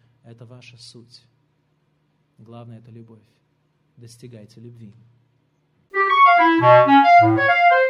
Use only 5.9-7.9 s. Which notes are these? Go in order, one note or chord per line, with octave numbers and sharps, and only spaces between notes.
G4
C#6
F5
E4
B2
C#4
F5
A2
C#5
F5
C5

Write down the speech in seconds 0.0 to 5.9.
это ваша суть. Главное– это любовь достигайте любви.